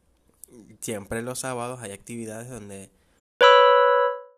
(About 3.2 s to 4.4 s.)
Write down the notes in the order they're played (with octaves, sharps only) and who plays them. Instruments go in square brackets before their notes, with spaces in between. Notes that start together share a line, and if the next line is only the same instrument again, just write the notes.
[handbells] B4 C#5 B5 E6